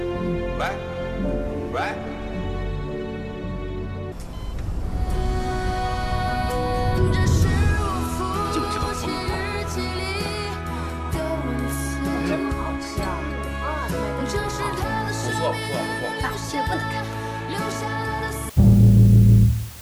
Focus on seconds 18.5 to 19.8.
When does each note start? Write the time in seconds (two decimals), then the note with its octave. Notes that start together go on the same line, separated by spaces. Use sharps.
18.57 D1 A1 A#2 G3